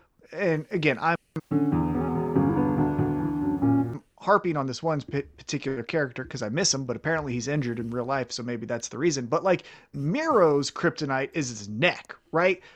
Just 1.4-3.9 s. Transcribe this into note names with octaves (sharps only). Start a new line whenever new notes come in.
D3 C#4
E2 B3
E1 B3
C#4
B3
E1
G1 C#4
E4
B3 D4
D2 D4
D2
E3
F#2
A#2 C#4